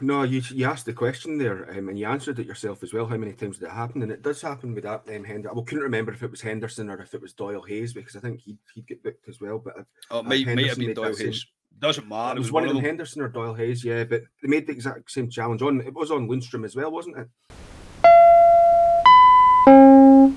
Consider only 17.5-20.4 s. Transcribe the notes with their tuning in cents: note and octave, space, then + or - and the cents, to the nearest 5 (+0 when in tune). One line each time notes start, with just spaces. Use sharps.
F5 -40
B5 +25
C#4 -45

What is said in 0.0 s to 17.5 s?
No, you you asked the question there, um, and you answered it yourself as well. How many times did it happen? And it does happen with that um, Henderson. I couldn't remember if it was Henderson or if it was Doyle Hayes because I think he'd, he'd get booked as well. But oh, it might, might have been Doyle Hayes. Doesn't matter. It was, one, of them, Henderson or Doyle Hayes, yeah. But they made the exact same challenge on. It was on Lundstram as well, wasn't it?